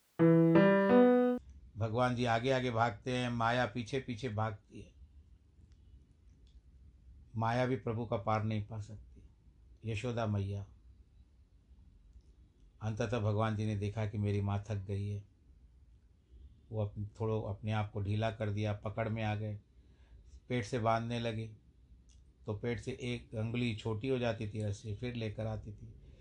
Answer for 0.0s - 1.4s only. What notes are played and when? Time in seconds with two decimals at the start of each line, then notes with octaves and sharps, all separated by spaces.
0.19 E3
0.55 G3
0.89 B3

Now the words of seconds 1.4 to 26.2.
भगवान जी आगे आगे भागते हैं, माया पीछे पीछे भागती है। माया भी प्रभु का पार नहीं पा सकती। यशोदा मैया अंततः भगवान जी ने देखा कि मेरी माँ थक गई है। वो अपने, थोड़ो अपने आप को ढीला कर दिया, पकड़ में आ गए। पेट से बांधने लगे। तो पेट से एक अंगुली छोटी हो जाती थी रस्सी फिर लेकर आती थी।